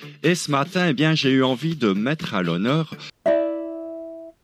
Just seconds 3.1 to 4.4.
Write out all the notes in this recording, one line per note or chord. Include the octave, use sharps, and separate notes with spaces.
E4 D5 E5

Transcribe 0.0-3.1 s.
Et ce matin, eh bien, j'ai eu envie de mettre à l'honneur